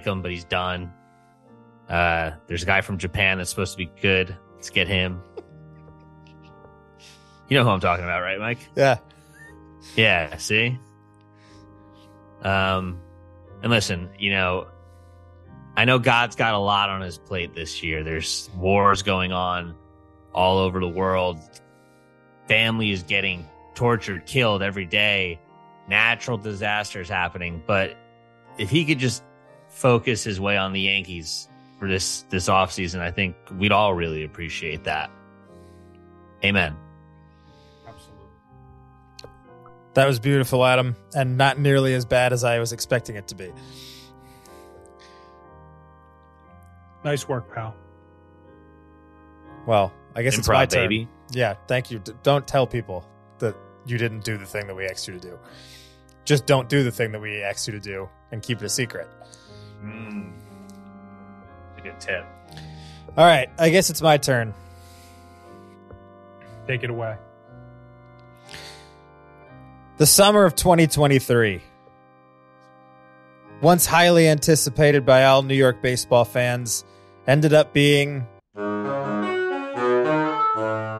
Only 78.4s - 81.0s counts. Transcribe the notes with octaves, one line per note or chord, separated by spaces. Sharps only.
G#2
C#3
G#2
F#4
C#4
B2
D#3
A4
A2